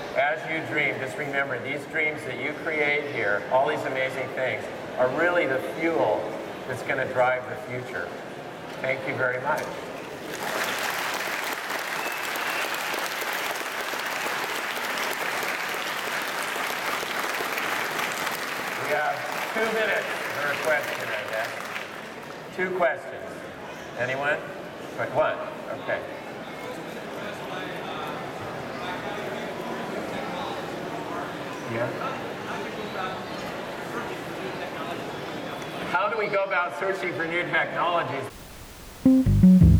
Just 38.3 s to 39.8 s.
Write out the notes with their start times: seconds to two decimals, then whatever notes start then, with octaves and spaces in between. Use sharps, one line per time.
39.05 C4
39.26 G1
39.43 F#3
39.61 G#1 C#2 G2 E3